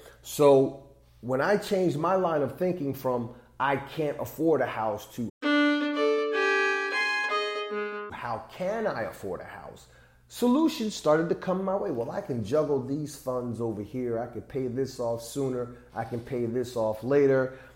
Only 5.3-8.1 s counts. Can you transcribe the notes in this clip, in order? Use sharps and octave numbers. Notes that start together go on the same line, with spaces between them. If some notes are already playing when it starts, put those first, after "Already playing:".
D4
A4 D5
G4 G#5
G#5 C6
G#4 D#5
G#3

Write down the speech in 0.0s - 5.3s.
So when I changed my line of thinking from I can't afford a house to